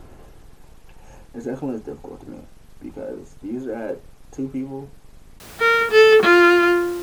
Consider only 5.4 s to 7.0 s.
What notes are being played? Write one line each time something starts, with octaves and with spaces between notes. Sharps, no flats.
A#4
A4
F4